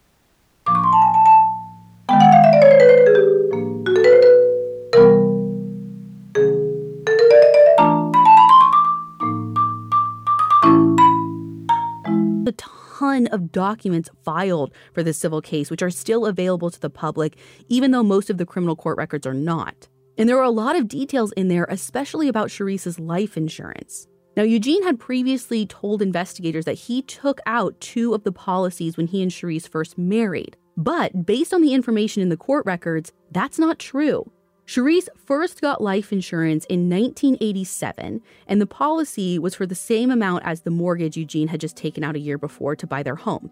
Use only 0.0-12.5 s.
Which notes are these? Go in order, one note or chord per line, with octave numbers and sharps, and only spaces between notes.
A2 F3 A#3 D4 D6
C#6
C6
A5
G#5
A5
A5
D#3 G#3 B3 G5
F#5
F5
E5
D5
C#5
C5
B4
C5
B4
G#4
G4
A2 F3 A#3 D4
F#4
A4
B4
C5
B4
C3 E3 G3 B3 A#4
C3 D#3 F#3 A3 C#4 G#4
A4
A#4
D5
D#5
D5
E5
E3 A3 D4 F4 A#5
B5
A5
B5
C6
C#6
D6
D6
A2 F3 A#3 D#4 D6
D6
D6
D6
D#6
D6
A2 E3 A3 C#4 E4 C#6
B5
A#5
E3 G#3 C4 E4